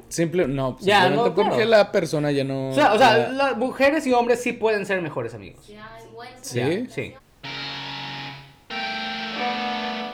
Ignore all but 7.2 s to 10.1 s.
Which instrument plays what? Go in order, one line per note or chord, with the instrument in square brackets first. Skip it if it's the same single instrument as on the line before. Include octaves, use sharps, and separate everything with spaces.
[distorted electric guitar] C#3 A#4
[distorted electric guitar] A3 A#4 [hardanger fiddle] G5
[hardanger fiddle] B3 D4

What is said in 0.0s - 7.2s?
Simple, no, ya, no, porque la persona ya no... O sea, o sea las mujeres y hombres sí pueden ser mejores amigos. Sí, sí.